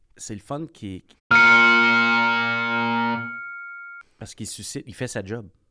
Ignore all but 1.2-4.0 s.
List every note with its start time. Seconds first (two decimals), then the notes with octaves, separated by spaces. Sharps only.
1.31 A#2 F6 C#7